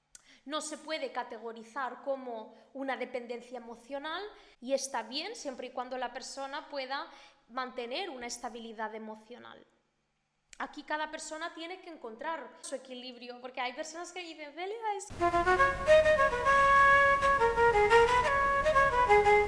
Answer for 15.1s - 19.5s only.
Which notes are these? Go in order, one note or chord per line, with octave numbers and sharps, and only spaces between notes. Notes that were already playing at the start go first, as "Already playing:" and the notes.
F4
F4
F#4
C#5
D#5
D#5
C#5
B4
C#5
C#5
A#4
A#4
G#4
A#4
B4
D#5
C#5
D#5
C#5
B4
G#4
G#4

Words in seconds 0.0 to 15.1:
no se puede categorizar como una dependencia emocional y está bien siempre y cuando la persona pueda mantener una estabilidad emocional. Aquí cada persona tiene que encontrar su equilibrio, porque hay personas que dicen, Delia, es